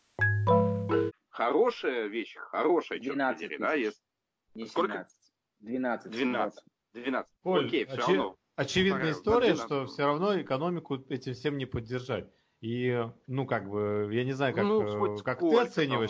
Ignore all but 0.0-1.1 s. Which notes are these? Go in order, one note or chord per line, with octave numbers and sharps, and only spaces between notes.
G#2 G#6
F3 G#3 B4 B5
E4 G#4 A#4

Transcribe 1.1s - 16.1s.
хорошая вещь, хорошая, 12 черт да, если... Не 17, Сколько? 12. 12. 12. Оль, Окей, все очи... равно. Очевидная история, что все равно экономику этим всем не поддержать. И, ну, как бы, я не знаю, как, ну, э, как ты оцениваешь.